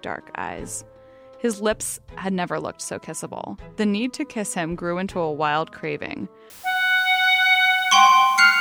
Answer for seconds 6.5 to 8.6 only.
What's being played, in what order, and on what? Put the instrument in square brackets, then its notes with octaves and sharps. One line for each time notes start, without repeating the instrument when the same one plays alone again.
[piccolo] F#5
[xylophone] G5 C6 C#6
[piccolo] F6 [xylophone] F#6 C7 C#7